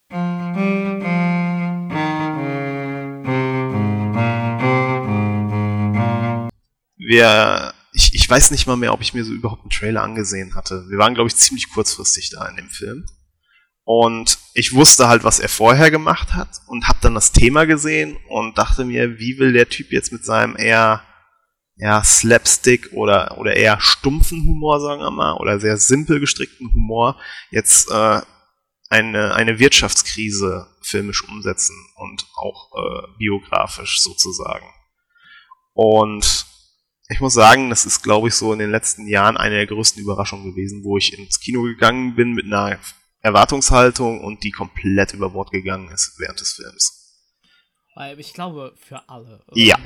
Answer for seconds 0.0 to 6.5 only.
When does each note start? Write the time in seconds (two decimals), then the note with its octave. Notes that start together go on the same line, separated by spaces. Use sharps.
0.11 F3
0.56 G3
1.01 F3
1.91 D#3
2.35 C#3
3.25 C3
3.70 G#2
4.14 A#2
4.59 C3
5.04 G#2
5.50 G#2
5.94 A#2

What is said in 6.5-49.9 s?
wir, ich, ich weiß nicht mal mehr, ob ich mir so überhaupt einen Trailer angesehen hatte. Wir waren, glaube ich, ziemlich kurzfristig da in dem Film. Und ich wusste halt, was er vorher gemacht hat und habe dann das Thema gesehen und dachte mir, wie will der Typ jetzt mit seinem eher ja, Slapstick oder, oder eher stumpfen Humor, sagen wir mal, oder sehr simpel gestrickten Humor jetzt äh, eine, eine Wirtschaftskrise filmisch umsetzen und auch äh, biografisch sozusagen. Und ich muss sagen, das ist, glaube ich, so in den letzten Jahren eine der größten Überraschungen gewesen, wo ich ins Kino gegangen bin mit einer Erwartungshaltung und die komplett über Bord gegangen ist während des Films. Weil ich glaube, für alle ja.